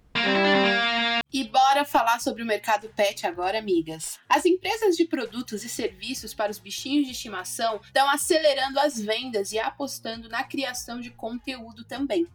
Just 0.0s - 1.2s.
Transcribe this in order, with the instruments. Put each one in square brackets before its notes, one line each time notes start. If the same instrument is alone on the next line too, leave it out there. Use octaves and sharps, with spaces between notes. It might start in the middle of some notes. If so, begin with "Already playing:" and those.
[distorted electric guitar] A#3
[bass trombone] G3 [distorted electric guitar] C4
[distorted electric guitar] E4
D4
C4
A#3